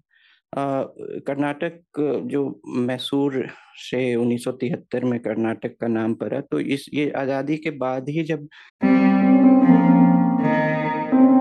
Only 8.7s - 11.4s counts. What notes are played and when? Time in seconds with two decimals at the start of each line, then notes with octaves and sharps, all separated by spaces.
8.82 G3 C4
9.21 C4
9.32 C#4
9.43 C4
9.62 F3 C4
9.70 A#3
9.78 C4
10.40 D#3
11.12 C4
11.19 C#4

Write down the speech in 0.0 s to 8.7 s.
कर्नाटक जो मैसूर से 1973 में कर्नाटक का नाम पड़ा तो इस ये आज़ादी के बाद ही जब